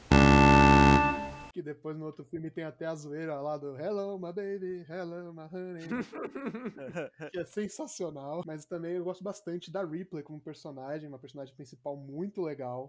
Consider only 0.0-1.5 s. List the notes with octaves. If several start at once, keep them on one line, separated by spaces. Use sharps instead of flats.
C#2 D4 A5